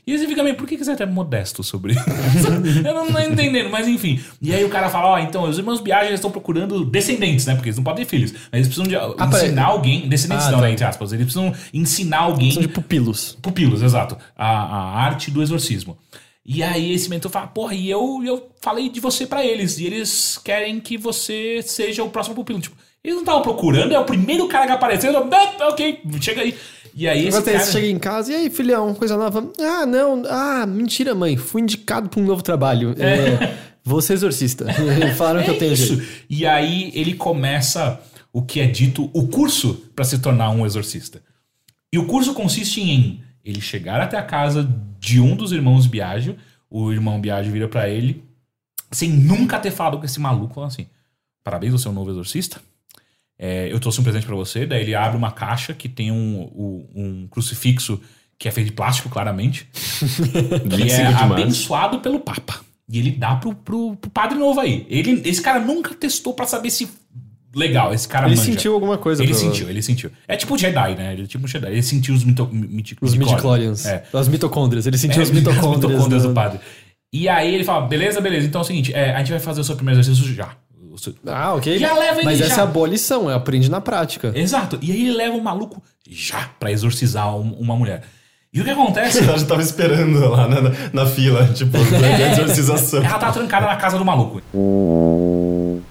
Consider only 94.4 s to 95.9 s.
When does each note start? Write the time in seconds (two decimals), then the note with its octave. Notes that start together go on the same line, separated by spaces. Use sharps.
94.54 G2
94.86 E2
95.17 F2